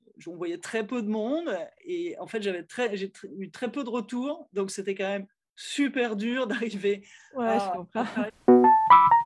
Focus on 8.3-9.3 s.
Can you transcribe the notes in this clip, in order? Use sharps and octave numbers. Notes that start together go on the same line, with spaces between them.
B3 F#4
A5
B5 D6 E6
A#5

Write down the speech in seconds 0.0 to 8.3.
je voyais très peu de monde et en fait j'avais très, j'ai eu très peu de retours, donc c'était quand même super dur d'arriver à,